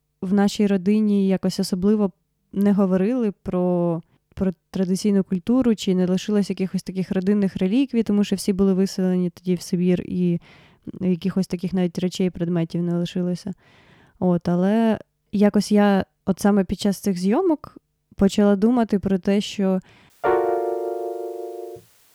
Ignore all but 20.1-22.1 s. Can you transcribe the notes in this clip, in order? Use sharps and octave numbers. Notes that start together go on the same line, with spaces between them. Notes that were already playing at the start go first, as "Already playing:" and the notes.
F4 F#4 A4 A#4 D5 F5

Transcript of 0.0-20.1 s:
в нашій родині якось особливо не говорили про, про традиційну культуру, чи не лишилось якихось таких родинних реліквій, тому що всі були виселені тоді в Сибір, і якихось таких навіть речей, предметів не лишилося. От, але якось я, от саме під час цих зйомок, почала думати про те, що